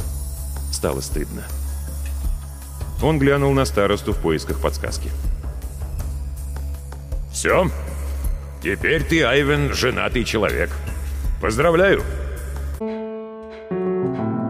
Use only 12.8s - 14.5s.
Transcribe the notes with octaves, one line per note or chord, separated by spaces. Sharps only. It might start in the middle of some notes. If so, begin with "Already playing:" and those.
Already playing: A3
F#3
F#3
C3
A2
B2